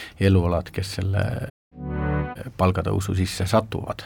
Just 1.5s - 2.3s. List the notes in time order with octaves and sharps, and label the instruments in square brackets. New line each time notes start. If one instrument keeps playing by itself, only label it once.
[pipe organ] D2 D3 F#3 B3